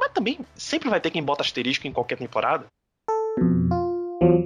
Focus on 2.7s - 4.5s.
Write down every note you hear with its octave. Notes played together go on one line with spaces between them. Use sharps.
A4
F2 B2
F4
E2 F3 F#3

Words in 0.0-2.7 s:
Mas também sempre vai ter quem bota asterisco em qualquer temporada.